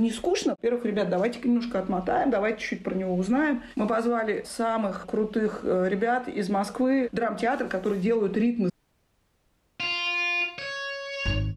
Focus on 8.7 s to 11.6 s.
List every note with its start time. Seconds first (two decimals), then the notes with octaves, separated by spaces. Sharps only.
9.80 F4
10.59 C#5
11.25 G#1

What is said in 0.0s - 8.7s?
не скучно. Во-первых, ребят, давайте немножко отмотаем, давайте чуть про него узнаем. Мы позвали самых крутых э, ребят из Москвы, драмтеатр, которые делают ритмы